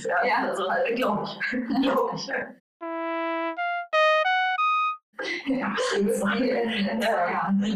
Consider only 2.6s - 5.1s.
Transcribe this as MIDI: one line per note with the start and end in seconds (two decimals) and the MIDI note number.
2.83 3.52 64
3.58 3.82 77
3.93 4.21 75
4.25 4.57 78
4.58 4.93 87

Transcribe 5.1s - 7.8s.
Ja, ja, ja,